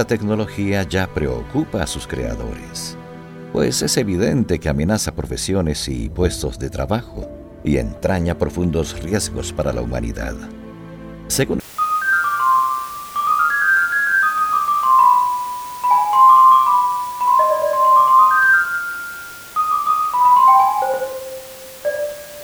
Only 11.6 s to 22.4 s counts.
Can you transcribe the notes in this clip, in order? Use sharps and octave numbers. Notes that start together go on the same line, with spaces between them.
D#6
G6
F6
D6
C6
D6
D6
D#6
F6
G#6
G6
F6
G#6
G6
D#6
D#6
D6
D6
C6
B5
B5
G#5
C6
D6
C6
D6
B5
B5
C6
D#5
D5
D5
C6
C6
D6
C6
D#6
G6
G6
F6
D#6
D6
D#6
B5
B5
C6
G5
G#5
C5
C5
D5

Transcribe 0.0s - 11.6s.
tecnología ya preocupa a sus creadores, pues es evidente que amenaza profesiones y puestos de trabajo y entraña profundos riesgos para la humanidad. Según